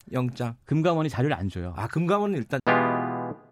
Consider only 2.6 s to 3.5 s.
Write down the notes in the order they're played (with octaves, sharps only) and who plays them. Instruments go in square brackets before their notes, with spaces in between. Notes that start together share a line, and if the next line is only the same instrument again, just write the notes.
[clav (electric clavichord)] B2 E3 G#3 B3 F4 G4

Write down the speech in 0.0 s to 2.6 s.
영장. 금감원이 자료를 안 줘요. 아, 금감원은 일단